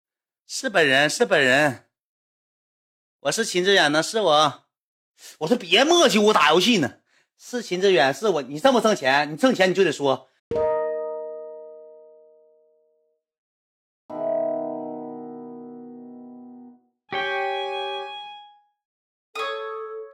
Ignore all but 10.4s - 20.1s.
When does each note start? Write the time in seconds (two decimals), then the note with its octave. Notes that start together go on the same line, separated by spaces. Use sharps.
10.51 A#4 D#5
14.10 B2 D#3 E4
17.13 G4 C#5 G5 G#5
19.35 A4 C#5 D#6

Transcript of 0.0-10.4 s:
是本人是本人，我是秦志远呢，是我。我说别磨叽，我打游戏呢，是秦志远，是我。你这么挣钱，你挣钱你就得说。